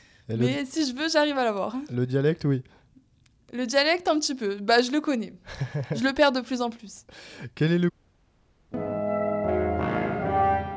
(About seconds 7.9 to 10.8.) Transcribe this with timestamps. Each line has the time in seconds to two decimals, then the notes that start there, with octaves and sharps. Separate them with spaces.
8.74 G#2 E3 B3 E5
9.44 E2 F#3 F5
9.78 A#1 D#2 C3 F#3
10.22 E2 G#2 C#3 G3 G4